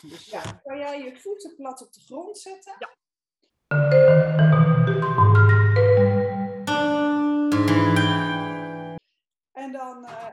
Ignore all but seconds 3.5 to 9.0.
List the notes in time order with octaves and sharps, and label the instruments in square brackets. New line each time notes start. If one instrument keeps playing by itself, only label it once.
[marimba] D3
C5
D#3
E3
B2
G4
C6
G#2
F6
A#6
B4
G3
[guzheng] D4
G#2
E3
G5